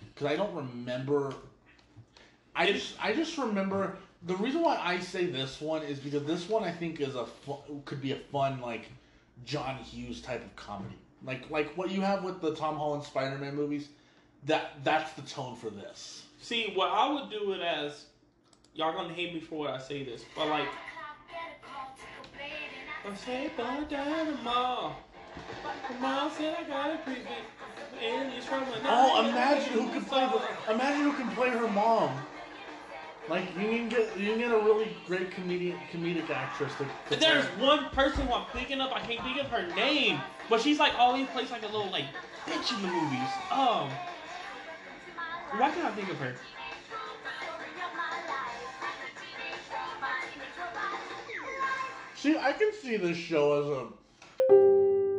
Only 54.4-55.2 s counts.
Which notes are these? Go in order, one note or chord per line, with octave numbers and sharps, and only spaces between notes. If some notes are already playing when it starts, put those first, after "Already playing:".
Already playing: C5
G4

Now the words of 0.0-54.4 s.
because I don't remember. I just I just remember the reason why I say this one is because this one I think is a fu- could be a fun like John Hughes type of comedy like like what you have with the Tom Holland Spider Man movies. That that's the tone for this. See, what I would do it as, y'all gonna hate me for what I say this, but like, I say bye down the mall. The mom said I got a prevent aliens from. Oh, imagine who could play the imagine who can play her mom. Like you can get you can get a really great comedian comedic actress to. to There's play. one person who I'm thinking of. I can't think of her name, but she's like always plays like a little like bitch in the movies. Um, why can't I think of her? See, I can see this show as a.